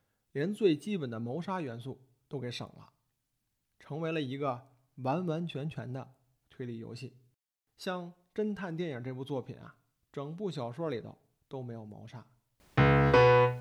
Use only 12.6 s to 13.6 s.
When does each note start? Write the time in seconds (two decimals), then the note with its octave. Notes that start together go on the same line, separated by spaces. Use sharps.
12.77 C#2
13.13 B2 B3